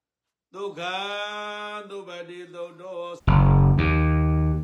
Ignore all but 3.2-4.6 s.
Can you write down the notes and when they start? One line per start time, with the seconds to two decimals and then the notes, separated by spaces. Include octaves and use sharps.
3.27 F#1
3.78 D#2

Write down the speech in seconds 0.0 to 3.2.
ဒုက္ခသုပတိသုတ်တော